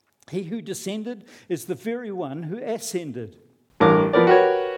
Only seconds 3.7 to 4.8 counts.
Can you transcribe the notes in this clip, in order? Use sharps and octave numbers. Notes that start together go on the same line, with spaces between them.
A1 G2 A#4 D6
F3 B3 A#4 D5
F#4 G4 A#4 B4 C#5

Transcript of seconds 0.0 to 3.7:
He who descended is the very one who ascended